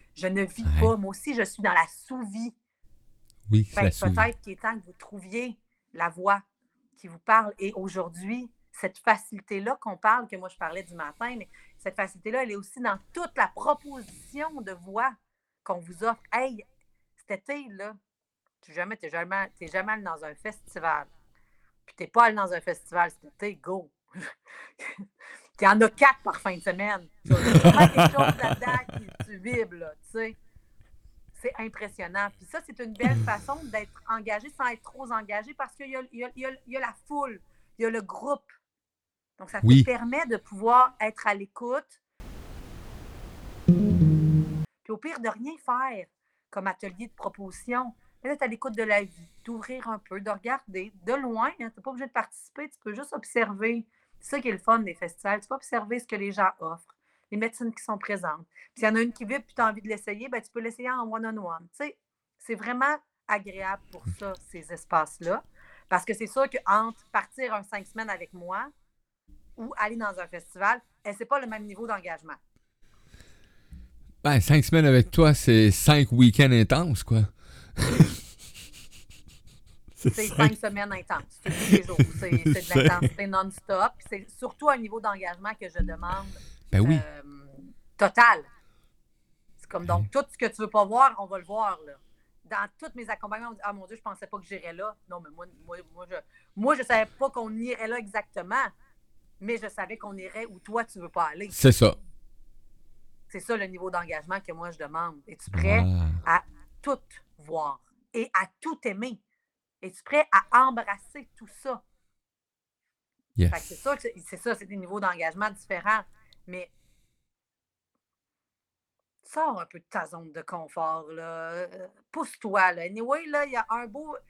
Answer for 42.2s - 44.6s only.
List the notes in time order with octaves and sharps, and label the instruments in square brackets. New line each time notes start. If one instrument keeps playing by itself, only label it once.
[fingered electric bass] F3
G#3
F2
D#3